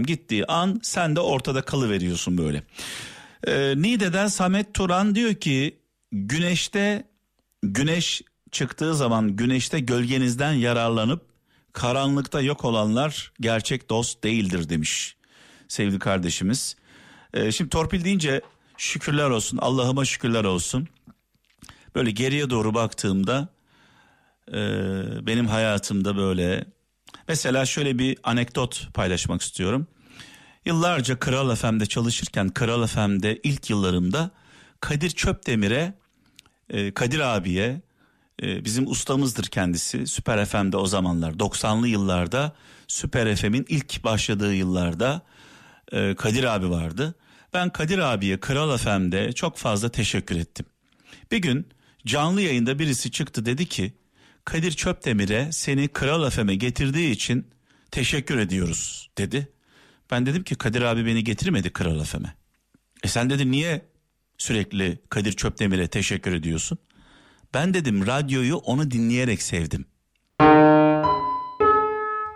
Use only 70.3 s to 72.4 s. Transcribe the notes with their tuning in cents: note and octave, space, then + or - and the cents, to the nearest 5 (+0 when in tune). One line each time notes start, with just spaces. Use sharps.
D#3 -30
B5 +25
A4 -45